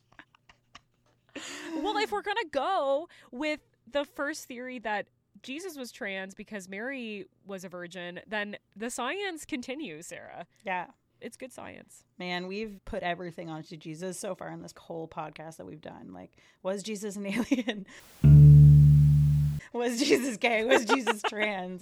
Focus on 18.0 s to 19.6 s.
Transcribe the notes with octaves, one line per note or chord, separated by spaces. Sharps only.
D2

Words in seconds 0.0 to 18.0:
Well, if we're gonna go with the first theory that Jesus was trans because Mary was a virgin, then the science continues, Sarah. Yeah. It's good science. Man, we've put everything onto Jesus so far in this whole podcast that we've done. Like, was Jesus an alien?